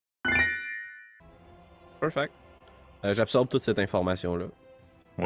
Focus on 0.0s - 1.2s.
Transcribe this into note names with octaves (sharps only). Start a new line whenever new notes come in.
F#6 A6 A#6 C7 D7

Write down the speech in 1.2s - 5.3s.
Perfect. Euh, J'absorbe toute cette information-là. Ouais.